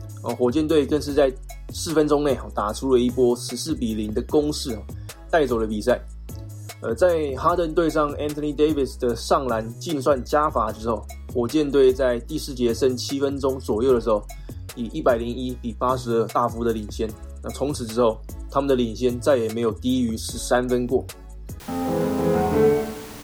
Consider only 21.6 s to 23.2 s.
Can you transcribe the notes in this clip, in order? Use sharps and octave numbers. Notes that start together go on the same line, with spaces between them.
F2
E3 G#3 C4
F2
E3 G#3 C4
E2
D3 A3